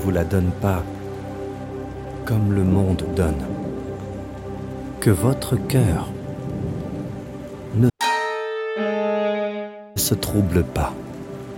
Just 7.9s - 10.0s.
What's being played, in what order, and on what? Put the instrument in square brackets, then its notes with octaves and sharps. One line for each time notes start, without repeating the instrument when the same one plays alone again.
[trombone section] A4 [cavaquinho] D#5 G5 A#5
[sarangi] G#3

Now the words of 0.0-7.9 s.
vous la donne pas comme le monde donne. Que votre cœur ne